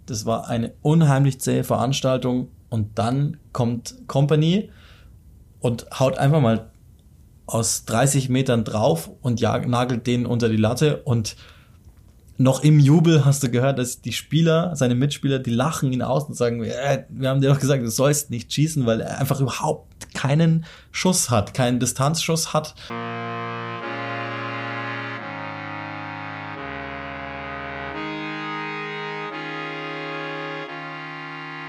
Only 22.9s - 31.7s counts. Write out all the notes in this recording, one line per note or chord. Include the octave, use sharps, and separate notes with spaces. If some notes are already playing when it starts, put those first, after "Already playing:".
Already playing: A#2 F3 A#3
A#2 G#3 C#4 F4
G#2 D#3 C#4
D#2 C#3 G#3
D#3 G#3 D#4 G#4
D#3 C#4 F4 G#4
D#3 C#4 F4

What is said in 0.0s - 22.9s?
Das war eine unheimlich zähe Veranstaltung und dann kommt Company und haut einfach mal aus 30 Metern drauf und nagelt den unter die Latte und noch im Jubel hast du gehört, dass die Spieler, seine Mitspieler, die lachen ihn aus und sagen, äh, wir haben dir doch gesagt, du sollst nicht schießen, weil er einfach überhaupt keinen Schuss hat, keinen Distanzschuss hat.